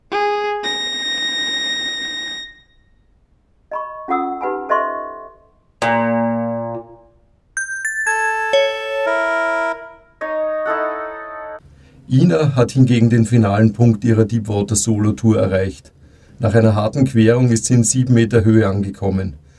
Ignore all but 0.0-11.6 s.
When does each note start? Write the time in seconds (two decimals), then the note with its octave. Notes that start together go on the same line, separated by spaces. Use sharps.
0.11 G#4
0.63 A#6
3.71 D#5 B5 C#6
4.08 C#4 F4 A4 F#5 D#6 E6
4.41 D#4 G4 B4 F#5 G#5 B5
4.69 A4 C5 D#5 E5 C6 C#6
5.82 A#2
7.57 G6
7.85 A6
8.07 A4 A5 G#6
8.53 C#5
9.06 E4 A#4
10.21 D#4 C#5 D#5
10.66 D#4 E4 A4 F#5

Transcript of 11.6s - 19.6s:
Ina hat hingegen den finalen Punkt ihrer Deepwater Solo Tour erreicht. Nach einer harten Querung ist sie in sieben Meter Höhe angekommen.